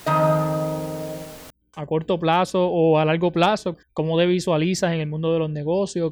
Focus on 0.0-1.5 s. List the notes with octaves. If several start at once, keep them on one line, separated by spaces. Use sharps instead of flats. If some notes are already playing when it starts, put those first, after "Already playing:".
F2 D#3 D#5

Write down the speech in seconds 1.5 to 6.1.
a corto plazo o a largo plazo? ¿Cómo te visualizas en el mundo de los negocios?